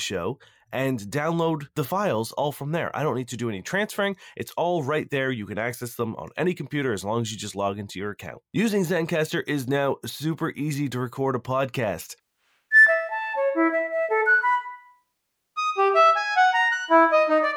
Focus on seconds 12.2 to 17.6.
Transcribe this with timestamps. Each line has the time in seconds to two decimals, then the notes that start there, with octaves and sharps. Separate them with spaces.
12.72 A6
12.88 E5
13.10 A5
13.36 C#5
13.55 E4
13.72 E5
13.91 E5
14.10 A4
14.26 F#6
14.43 B5
15.57 D#6
15.78 G4
15.95 E5
16.16 G#5
16.37 F#5
16.54 A#5
16.72 F#6
16.90 E4
17.12 D#5
17.29 D#4
17.43 D5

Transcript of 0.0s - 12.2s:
show and download the files all from there. I don't need to do any transferring. It's all right there. You can access them on any computer as long as you just log into your account. Using Zencastr is now super easy to record a podcast.